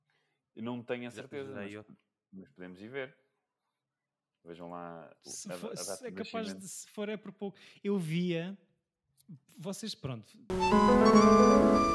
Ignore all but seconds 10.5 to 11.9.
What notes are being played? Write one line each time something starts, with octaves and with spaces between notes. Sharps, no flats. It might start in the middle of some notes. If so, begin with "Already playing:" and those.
Already playing: F#3
A5
G#3 B5
B3
A3 C#6
G#3 C#6
A3 D6
B3
C#4
E4
D6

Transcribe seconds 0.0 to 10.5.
Eu não tenho a certeza, mas, eu- mas podemos ir ver. Vejam lá se, a, for- a se data é capaz de se for é por pouco. Eu via, vocês, pronto,